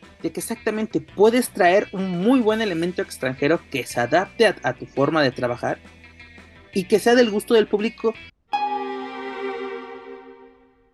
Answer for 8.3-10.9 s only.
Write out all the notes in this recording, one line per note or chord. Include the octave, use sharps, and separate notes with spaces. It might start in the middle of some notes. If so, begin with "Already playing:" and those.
C4 G4 A#4 G#5